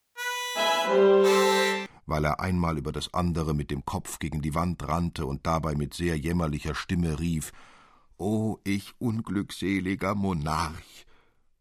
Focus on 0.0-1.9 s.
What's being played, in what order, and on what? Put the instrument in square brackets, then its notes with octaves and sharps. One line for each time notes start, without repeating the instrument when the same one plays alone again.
[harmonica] B4
[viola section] E5 G#5 B5
G3 C5
[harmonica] C4 G4 A4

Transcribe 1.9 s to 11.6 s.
weil er einmal über das andere mit dem Kopf gegen die Wand rannte und dabei mit sehr jämmerlicher Stimme rief O ich unglückseliger Monarch!